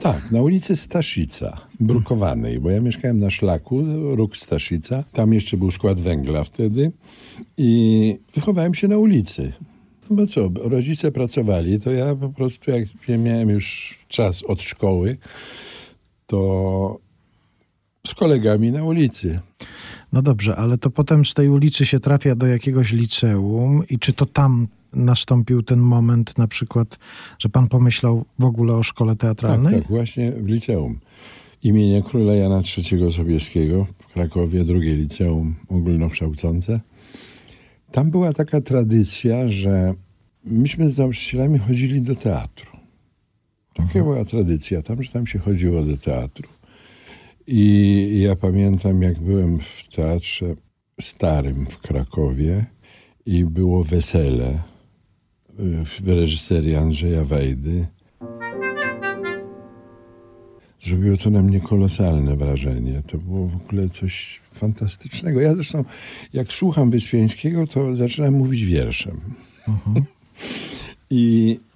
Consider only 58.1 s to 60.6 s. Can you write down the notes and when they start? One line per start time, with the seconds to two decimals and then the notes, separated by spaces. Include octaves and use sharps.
58.21 A#2
58.41 A#4
58.52 G3 C4 G4
58.62 C5
58.76 D5
58.82 A#2 C5
59.03 G4
59.14 G3 C4 G4
59.24 F4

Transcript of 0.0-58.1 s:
Tak, na ulicy Staszica, brukowanej, bo ja mieszkałem na szlaku, róg Staszica. Tam jeszcze był skład węgla wtedy i wychowałem się na ulicy. No Bo co, rodzice pracowali, to ja po prostu jak miałem już czas od szkoły, to z kolegami na ulicy. No dobrze, ale to potem z tej ulicy się trafia do jakiegoś liceum i czy to tam nastąpił ten moment na przykład, że pan pomyślał w ogóle o szkole Tak, teatralnej? tak, właśnie w liceum. Imienia Króla Jana III Sobieskiego w Krakowie, drugie liceum ogólnokształcące. Tam była taka tradycja, że myśmy z nauczycielami chodzili do teatru. Taka była tradycja tam, że tam się chodziło do teatru. I ja pamiętam, jak byłem w teatrze starym w Krakowie i było wesele y, w reżyserii Andrzeja Wejdy.